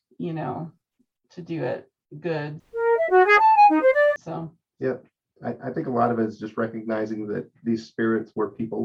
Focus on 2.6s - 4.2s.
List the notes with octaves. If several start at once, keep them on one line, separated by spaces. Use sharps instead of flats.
A#4
E5
F#4
G#4
A5
G#5
D#4
C5
D5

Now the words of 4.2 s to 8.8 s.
So Yep. I, I think a lot of it is just recognizing that these spirits were people